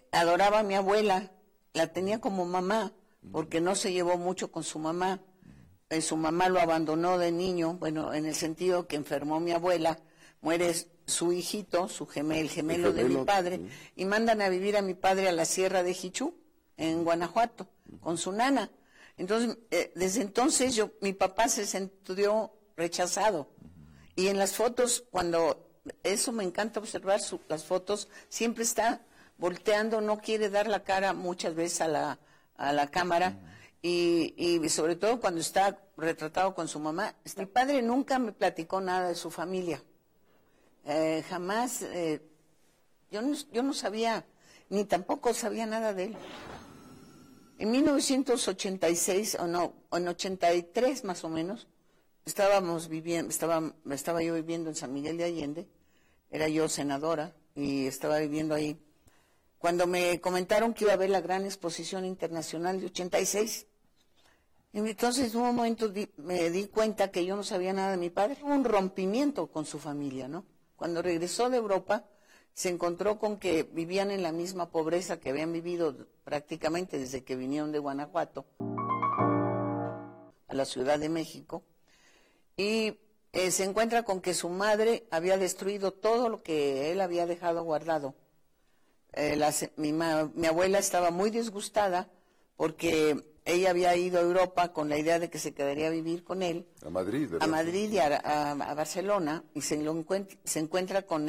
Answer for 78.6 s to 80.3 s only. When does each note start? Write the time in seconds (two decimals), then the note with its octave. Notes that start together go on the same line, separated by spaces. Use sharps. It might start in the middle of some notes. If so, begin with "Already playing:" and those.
Already playing: A#1 A#2 G3 A#3 D4
78.78 C#6
78.89 C6
79.02 C#6
79.13 D6
79.18 A#1 A#2 G3 A#3 D4 C#6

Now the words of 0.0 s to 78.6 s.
adoraba a mi abuela, la tenía como mamá, porque no se llevó mucho con su mamá. Eh, su mamá lo abandonó de niño, bueno, en el sentido que enfermó mi abuela, muere su hijito, su gemel, el gemelo, de mi padre, y mandan a vivir a mi padre a la sierra de Jichú, en Guanajuato, con su nana. Entonces, eh, desde entonces yo, mi papá se sintió rechazado. Y en las fotos, cuando, eso me encanta observar, las fotos, siempre está volteando, no quiere dar la cara muchas veces a la, a la cámara. Y, y, sobre todo cuando está retratado con su mamá. Mi padre nunca me platicó nada de su familia. Eh, jamás, eh, yo, no, yo no sabía, ni tampoco sabía nada de él. En 1986, o no, en 83 más o menos, estábamos viviendo, estaba, estaba yo viviendo en San Miguel de Allende, era yo senadora y estaba viviendo ahí. Cuando me comentaron que iba a haber la gran exposición internacional de 86, y entonces en un momento me di cuenta que yo no sabía nada de mi padre, un rompimiento con su familia, ¿no? Cuando regresó de Europa, se encontró con que vivían en la misma pobreza que habían vivido prácticamente desde que vinieron de Guanajuato